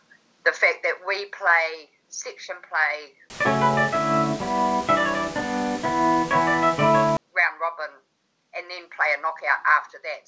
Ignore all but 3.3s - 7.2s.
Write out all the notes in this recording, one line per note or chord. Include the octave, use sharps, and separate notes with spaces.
D5
C#3 F#3 A3 C#4 C#5
B4
D5
D3 A3 C#4 E4 E5
G3 B3 E4
E3 G3 D4 E5
D5
C#5
D5
G3 B3 D4
E3 B3 E4
E3 B3 E4 C#5
D5
E5
D3 A3 E4 D5
C#5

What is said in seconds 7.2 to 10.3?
round robin, and then play a knockout after that.